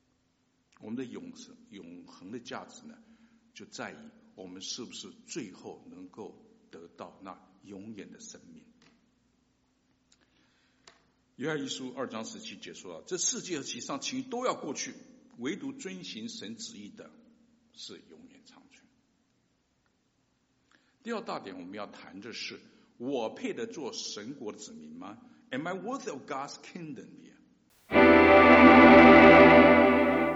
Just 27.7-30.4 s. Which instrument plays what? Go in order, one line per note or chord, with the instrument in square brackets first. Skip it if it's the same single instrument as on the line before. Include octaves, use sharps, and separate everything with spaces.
[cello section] E2 B3 C4 D4 E4 G4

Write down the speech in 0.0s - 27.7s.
我们的永生、永恒的价值呢，就在于我们是不是最后能够得到那永远的生命。约翰一书二章十七节说了：“这世界和其上情都要过去，唯独遵行神旨意的，是永远长存。”第二大点我们要谈的是：我配得做神国子民吗？Am I worthy of God's kingdom？